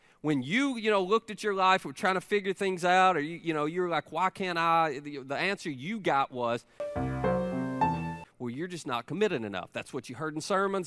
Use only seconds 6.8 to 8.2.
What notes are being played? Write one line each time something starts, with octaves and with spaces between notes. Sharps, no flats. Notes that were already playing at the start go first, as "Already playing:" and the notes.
Already playing: D5
C2
F#3 C5
C3
E2 A5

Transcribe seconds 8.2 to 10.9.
well you're just not committed enough. That's what you heard in sermons.